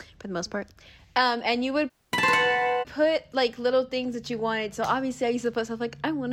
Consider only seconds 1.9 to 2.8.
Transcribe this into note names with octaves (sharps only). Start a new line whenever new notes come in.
B5
A5
C5
B4
F#5